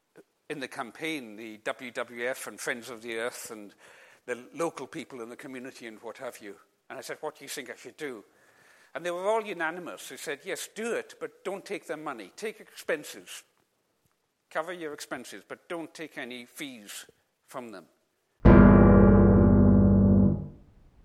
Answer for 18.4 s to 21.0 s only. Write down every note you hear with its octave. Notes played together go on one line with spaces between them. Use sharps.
G1 E2 A#2